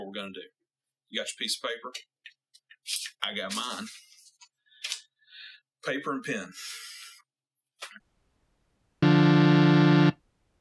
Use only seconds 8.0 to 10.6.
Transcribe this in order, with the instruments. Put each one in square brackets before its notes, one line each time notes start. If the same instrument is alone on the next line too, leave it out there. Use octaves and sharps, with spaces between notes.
[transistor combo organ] D3 F3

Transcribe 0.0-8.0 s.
what we're going to do. You got your piece of paper? I got mine. Paper and pen.